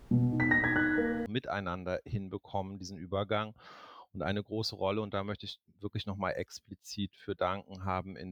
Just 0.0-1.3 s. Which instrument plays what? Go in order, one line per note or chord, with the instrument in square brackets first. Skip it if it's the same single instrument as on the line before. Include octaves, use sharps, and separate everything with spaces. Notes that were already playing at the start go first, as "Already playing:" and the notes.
[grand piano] B2
D#4
B6
D#4 A#6
G#6
D#4 F#6
A#3